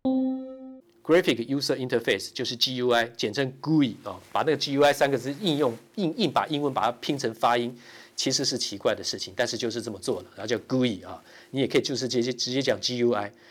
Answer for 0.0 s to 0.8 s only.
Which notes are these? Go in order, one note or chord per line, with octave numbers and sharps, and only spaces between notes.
C4